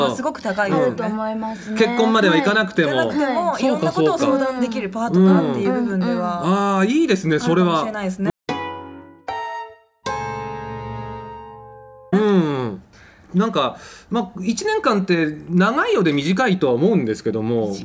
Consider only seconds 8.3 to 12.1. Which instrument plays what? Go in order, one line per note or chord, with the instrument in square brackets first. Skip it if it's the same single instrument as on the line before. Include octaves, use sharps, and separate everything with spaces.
[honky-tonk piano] F#2 [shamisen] E3 F#4 G#4 [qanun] B4
[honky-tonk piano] A4 E5 [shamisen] G5 [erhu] A#5
[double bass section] C#2 A#2 A3 [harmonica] G#3 A#5 [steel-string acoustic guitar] A4 [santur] C5 G#5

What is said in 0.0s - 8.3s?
能性がすごく高いですよね。あると思いますね。結婚まではいかなくても、じゃなくても、はいい、ろんなことを相談できるパートナーっていう部分では、ああいいですねそれは。あるかもしれないですね。